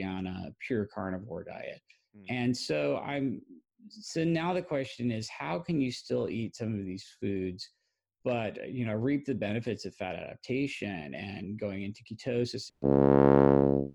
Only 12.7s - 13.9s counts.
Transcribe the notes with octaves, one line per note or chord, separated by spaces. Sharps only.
C#2